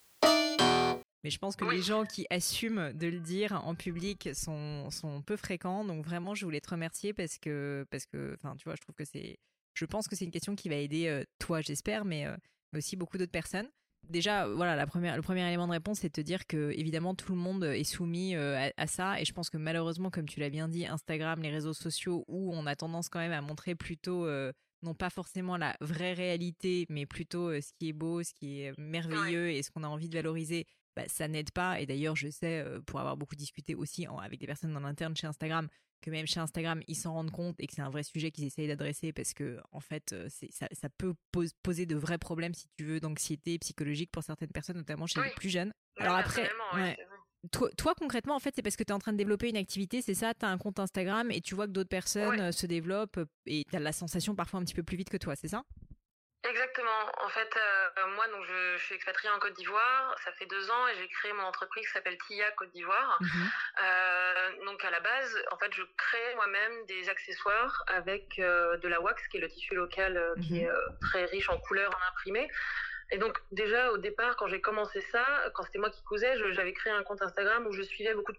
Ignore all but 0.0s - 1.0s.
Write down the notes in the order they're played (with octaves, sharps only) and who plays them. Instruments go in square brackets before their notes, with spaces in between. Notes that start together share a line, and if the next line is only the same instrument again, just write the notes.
[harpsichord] D4 D5 [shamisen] D#4 E5
[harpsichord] E2 B2 G5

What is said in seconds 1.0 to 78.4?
mais je pense que les gens qui assument de le dire en public sont, sont peu fréquents donc vraiment je voulais te remercier parce que parce que enfin tu vois je trouve que c'est je pense que c'est une question qui va aider euh, toi, j'espère, mais, euh, mais, aussi beaucoup d'autres personnes. déjà, voilà, la première, le premier élément de réponse, c'est de te dire que évidemment tout le monde est soumis euh, à, ça, et je pense que malheureusement, comme tu l'as bien dit, Instagram, les réseaux sociaux, où on a tendance quand même à montrer plutôt euh, non pas forcément la vraie réalité, mais plutôt euh, ce qui est beau, ce qui est merveilleux et ce qu'on a envie de valoriser. Bah, ça n'aide pas. Et d'ailleurs, je sais, pour avoir beaucoup discuté aussi avec des personnes en interne chez Instagram, que même chez Instagram, ils s'en rendent compte et que c'est un vrai sujet qu'ils essayent d'adresser parce que, en fait, euh, ça, ça, peut poser de vrais problèmes, si tu veux, d'anxiété psychologique pour certaines personnes, notamment chez les plus jeunes. Alors après, toi, concrètement, en fait, c'est parce que tu es en train de développer une activité, c'est ça, tu as un compte Instagram et tu vois que d'autres personnes euh, se développent et tu as la sensation parfois un petit peu plus vite que toi, c'est ça? Exactement. En fait, euh, moi, donc, je, je, suis expatriée en Côte d'Ivoire. Ça fait deux ans et j'ai créé mon entreprise qui s'appelle TIA Côte d'Ivoire. Mhm. Euh, donc, à la base, en fait, je crée moi-même des accessoires avec euh, de la wax, qui est le tissu local euh, qui mhm. est très riche en couleurs, en imprimé. Et donc déjà au départ, quand j'ai commencé ça, quand c'était moi qui cousais, j'avais créé un compte Instagram où je suivais beaucoup de